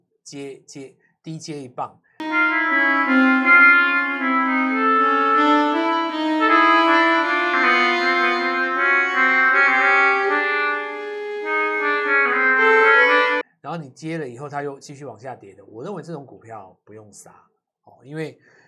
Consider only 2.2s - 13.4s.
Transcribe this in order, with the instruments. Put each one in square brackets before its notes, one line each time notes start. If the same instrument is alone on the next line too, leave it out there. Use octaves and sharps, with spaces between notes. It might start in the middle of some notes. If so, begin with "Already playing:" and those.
Already playing: [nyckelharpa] D#4
[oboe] F4
E4
[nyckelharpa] C#4 [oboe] E4
[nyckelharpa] C4 [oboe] F4
[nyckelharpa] C#4 [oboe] F4
[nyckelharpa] C4 [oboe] E4
[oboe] D#4
A4
[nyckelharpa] C#4
D4
E4
D#4
[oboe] A4
[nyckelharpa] E4 [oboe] G#4
[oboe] D4
[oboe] D4 [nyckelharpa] F4
[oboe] C4
B3
C4
B3
C4
C4
[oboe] C#4 [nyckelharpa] F#4
[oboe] C4
[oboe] C#4 [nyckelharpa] G4
[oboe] C4
C#4
[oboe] D4 [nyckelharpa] G#4
[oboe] D#4
D4
C#4
B3
C4
[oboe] C4 [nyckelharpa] A4
[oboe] C#4
[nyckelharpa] B4
[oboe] D4